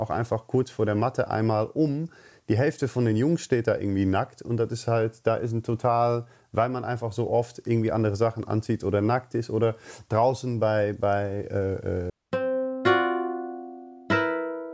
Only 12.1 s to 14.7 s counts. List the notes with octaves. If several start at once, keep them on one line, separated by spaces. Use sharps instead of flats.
C4
F4 F#4 D5
E4 A#4 B4 E5